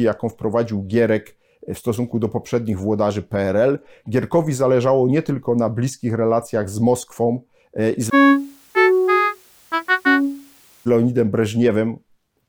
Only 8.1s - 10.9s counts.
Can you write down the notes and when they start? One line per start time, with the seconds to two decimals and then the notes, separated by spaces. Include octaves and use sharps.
8.12 C#4 C#5
8.76 F#4 A4
9.08 G#4
9.73 E4
9.89 F#4
10.05 C#4 F#4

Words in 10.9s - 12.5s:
Leonidem Breżniewem,